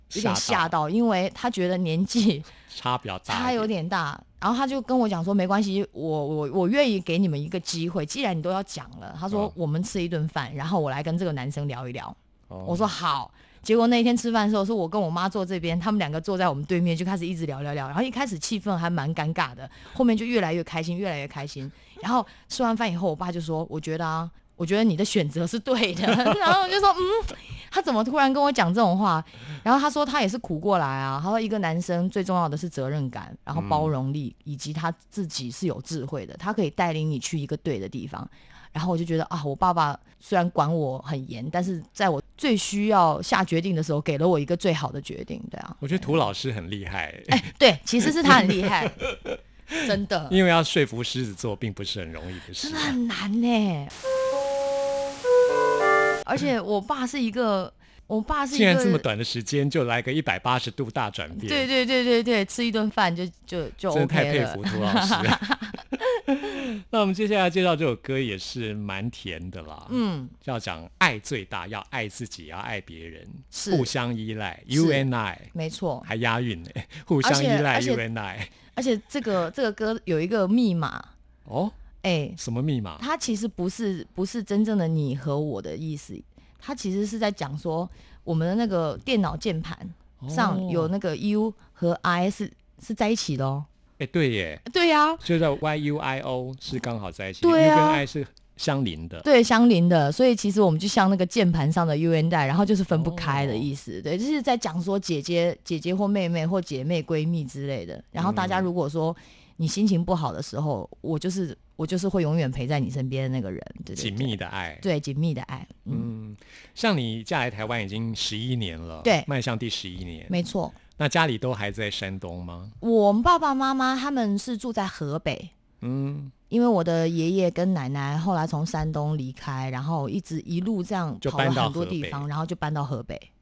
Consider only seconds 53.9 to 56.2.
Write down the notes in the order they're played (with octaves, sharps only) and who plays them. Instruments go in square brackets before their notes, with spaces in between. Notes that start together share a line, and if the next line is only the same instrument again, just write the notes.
[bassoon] C5
C#4
B4
[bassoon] D3 [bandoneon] B4 C5
[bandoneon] G4 D5 F5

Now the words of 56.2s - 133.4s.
而且我爸是一个，我爸是竟然这么短的时间就来个一百八十度大转变，对对对对对，吃一顿饭就就就真的太佩服涂老师。那我们接下来介绍这首歌也是蛮甜的啦，嗯，要讲爱最大，要爱自己，要爱别人，互相依赖，You and I，没错，还押韵呢，互相依赖，You and I。而且这个这个歌有一个密码。哦。哎，什么密码？它其实不是不是真正的你和我的意思，它其实是在讲说我们的那个电脑键盘 上有那个 U 和 I 是 是在一起的哦。哎，对耶，对呀，就叫 Y U I O 是刚好在一起，对啊，跟 I 是相邻的，对，相邻的。所以其实我们就像那个键盘上的 U N 带，然后就是分不开的意思。对，就是在讲说姐姐、姐姐或妹妹或姐妹、闺蜜之类的。然后大家如果说你心情不好的时候，我就是。我就是会永远陪在你身边的那个人，对紧密的爱，对紧密的爱，嗯，像你嫁来台湾已经十一年了，对，迈向第十一年，没错。那家里都还在山东吗？我们爸爸妈妈他们是住在河北，嗯，因为我的爷爷跟奶奶后来从山东离开，然后一直一路这样跑了很多地方，然后就搬到河北，